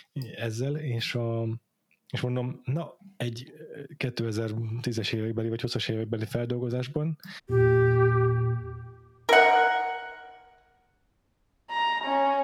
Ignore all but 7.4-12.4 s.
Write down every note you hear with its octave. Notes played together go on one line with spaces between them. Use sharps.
E2 A#2 G4
A#4 F#5
A#5
C#4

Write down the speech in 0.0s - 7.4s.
ezzel, és a, és mondom, na, egy 2010-es évekbeli vagy 20-as évekbeli feldolgozásban